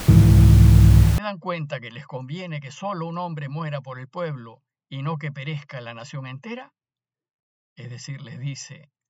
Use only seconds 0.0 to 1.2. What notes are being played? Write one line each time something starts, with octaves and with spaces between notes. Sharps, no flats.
C2 G#2 D#3 E3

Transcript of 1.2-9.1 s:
dan cuenta que les conviene que solo un hombre muera por el pueblo y no que perezca la nación entera? Es decir, les dice